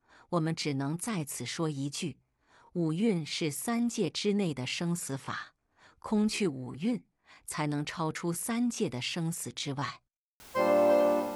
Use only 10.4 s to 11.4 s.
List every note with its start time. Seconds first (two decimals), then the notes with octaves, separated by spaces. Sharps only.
10.55 A#2 G3 D4 C5 C6
10.89 C5 C6